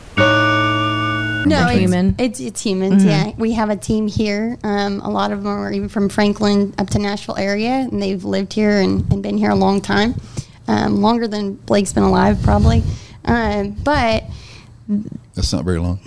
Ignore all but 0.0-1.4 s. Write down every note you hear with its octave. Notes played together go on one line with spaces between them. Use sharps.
A2 D#4 C#5 D6 F#6 C#7 F7